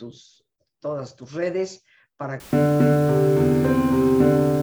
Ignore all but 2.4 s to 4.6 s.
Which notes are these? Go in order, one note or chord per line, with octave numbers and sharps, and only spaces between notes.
D3
D3
C3
E2
C4
C3
D3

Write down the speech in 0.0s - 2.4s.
tus, todas tus redes para